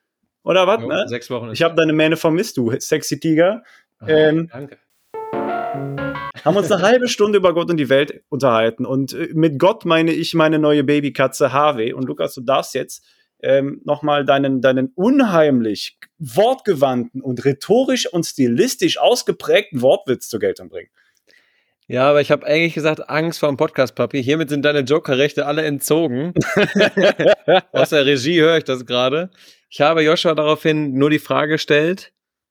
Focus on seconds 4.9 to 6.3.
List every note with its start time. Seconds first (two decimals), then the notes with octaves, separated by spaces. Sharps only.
5.14 A4
5.33 A3 C#4 D4 F4 A4
5.47 F#4 A#4 E5 F5
5.74 C#3
5.98 D2 C#4 C5 F6 G#6
6.15 B5 C#6 G6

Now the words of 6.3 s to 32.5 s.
Haben uns eine halbe Stunde über Gott und die Welt unterhalten. Und äh, mit Gott meine ich meine neue Babykatze Harvey. Und Lukas, du darfst jetzt ähm, nochmal deinen, deinen unheimlich wortgewandten und rhetorisch und stilistisch ausgeprägten Wortwitz zur Geltung bringen. Ja, aber ich habe eigentlich gesagt, Angst vor dem Podcast, Papi. Hiermit sind deine Joker-Rechte alle entzogen. Aus der Regie höre ich das gerade. Ich habe Joshua daraufhin nur die Frage gestellt,